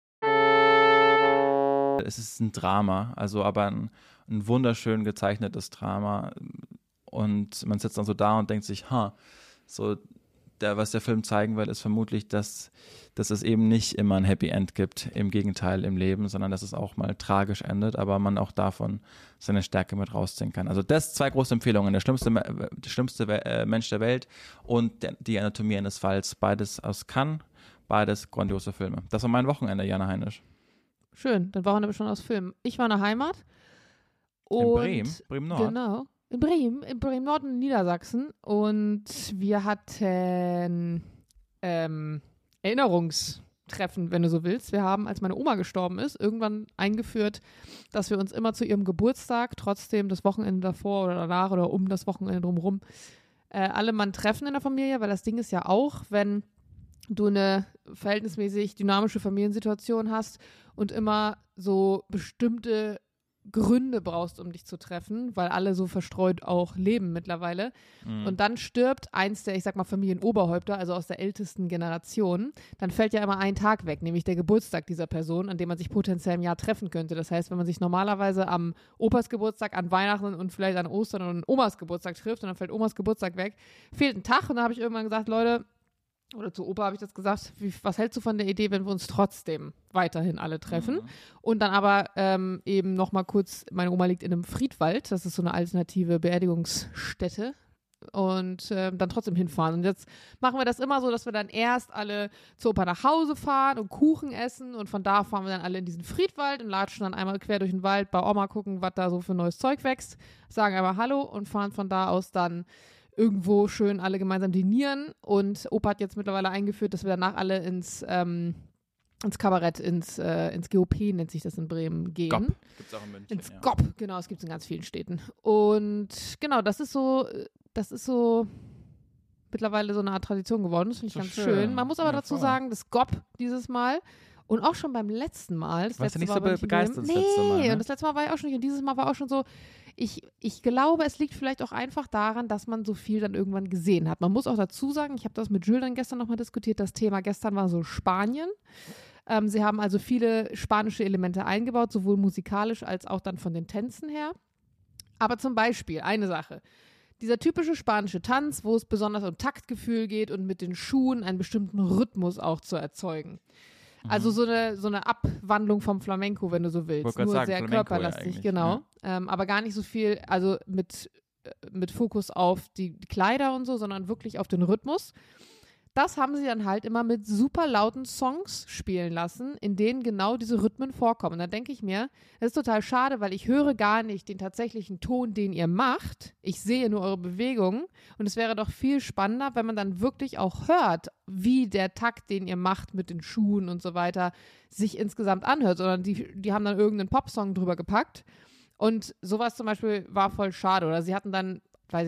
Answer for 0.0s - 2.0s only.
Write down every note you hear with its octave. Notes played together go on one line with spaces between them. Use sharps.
C#3 A4
C#3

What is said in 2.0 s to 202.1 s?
ist es ein Drama, also aber ein, ein wunderschön gezeichnetes Drama. Und man sitzt dann so da und denkt sich, ha, so der, was der Film zeigen will, ist vermutlich, dass, dass es eben nicht immer ein Happy End gibt, im Gegenteil im Leben, sondern dass es auch mal tragisch endet, aber man auch davon seine Stärke mit rausziehen kann. Also das zwei große Empfehlungen, der schlimmste, der schlimmste äh, Mensch der Welt und die Anatomie eines Falls, beides aus Cannes, beides grandiose Filme. Das war mein Wochenende, Jana Heinisch. Schön, dann Wochenende schon aus Filmen. Ich war in der Heimat. in Bremen, Bremen Nord. Genau in Bremen, in Bremen Norden Niedersachsen und wir hatten ähm, Erinnerungstreffen, wenn du so willst. Wir haben, als meine Oma gestorben ist, irgendwann eingeführt, dass wir uns immer zu ihrem Geburtstag, trotzdem das Wochenende davor oder danach oder um das Wochenende drumherum, äh, alle Mann treffen in der Familie, weil das Ding ist ja auch, wenn du eine verhältnismäßig dynamische Familiensituation hast und immer so bestimmte Gründe brauchst, um dich zu treffen, weil alle so verstreut auch leben mittlerweile. Mhm. Und dann stirbt eins der, ich sag mal, Familienoberhäupter, also aus der ältesten Generation. Dann fällt ja immer ein Tag weg, nämlich der Geburtstag dieser Person, an dem man sich potenziell im Jahr treffen könnte. Das heißt, wenn man sich normalerweise am Opas Geburtstag, an Weihnachten und vielleicht an Ostern und Omas Geburtstag trifft und dann fällt Omas Geburtstag weg, fehlt ein Tag und dann habe ich irgendwann gesagt, Leute, oder zu Opa habe ich das gesagt, wie, was hältst du von der Idee, wenn wir uns trotzdem weiterhin alle treffen? Mhm. Und dann aber ähm, eben nochmal kurz, meine Oma liegt in einem Friedwald, das ist so eine alternative Beerdigungsstätte. Und ähm, dann trotzdem hinfahren. Und jetzt machen wir das immer so, dass wir dann erst alle zu Opa nach Hause fahren und Kuchen essen und von da fahren wir dann alle in diesen Friedwald und latschen dann einmal quer durch den Wald bei Oma gucken, was da so für neues Zeug wächst, sagen aber Hallo und fahren von da aus dann irgendwo schön alle gemeinsam dinieren. Und Opa hat jetzt mittlerweile eingeführt, dass wir danach alle ins, ähm, ins Kabarett, ins, äh, ins GOP nennt sich das in Bremen, gehen. GOP gibt's auch in München. Ins ja. GOP, genau, es gibt es in ganz vielen Städten. Und genau, das ist so, das ist so mittlerweile so eine Art Tradition geworden. Das finde ich ganz schön. schön. Man muss aber ja, dazu voll. sagen, das GOP dieses Mal und auch schon beim letzten Mal. Das Warst letzte du nicht Mal so begeistert nee, Mal? Ne? und das letzte Mal war ich auch schon nicht. Und dieses Mal war auch schon so, ich, ich glaube, es liegt vielleicht auch einfach daran, dass man so viel dann irgendwann gesehen hat. Man muss auch dazu sagen, ich habe das mit Jules dann gestern nochmal diskutiert, das Thema gestern war so Spanien. Ähm, sie haben also viele spanische Elemente eingebaut, sowohl musikalisch als auch dann von den Tänzen her. Aber zum Beispiel eine Sache dieser typische spanische Tanz, wo es besonders um Taktgefühl geht und mit den Schuhen einen bestimmten Rhythmus auch zu erzeugen. Also mhm. so eine, so eine Abwandlung vom Flamenco, wenn du so willst. Nur sagen, sehr Flamenco körperlastig, ja genau. Ja. Ähm, aber gar nicht so viel, also mit, äh, mit Fokus auf die Kleider und so, sondern wirklich auf den Rhythmus das haben sie dann halt immer mit super lauten Songs spielen lassen, in denen genau diese Rhythmen vorkommen. Und da denke ich mir, das ist total schade, weil ich höre gar nicht den tatsächlichen Ton, den ihr macht. Ich sehe nur eure Bewegungen. Und es wäre doch viel spannender, wenn man dann wirklich auch hört, wie der Takt, den ihr macht mit den Schuhen und so weiter, sich insgesamt anhört, sondern die, die haben dann irgendeinen Popsong drüber gepackt. Und sowas zum Beispiel war voll schade. Oder sie hatten dann, weiß